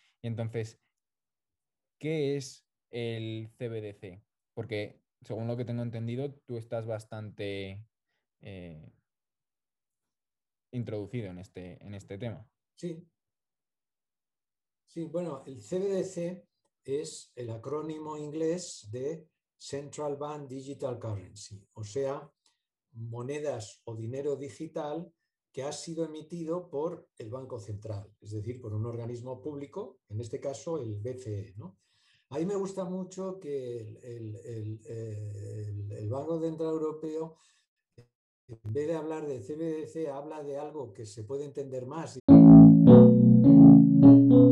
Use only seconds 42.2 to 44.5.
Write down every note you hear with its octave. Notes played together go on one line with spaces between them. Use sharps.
A2 E3 A3 C#4
B2 F#3 A3 B3
C#3 E3 A3 C#4
B2 G#3 C#4
B3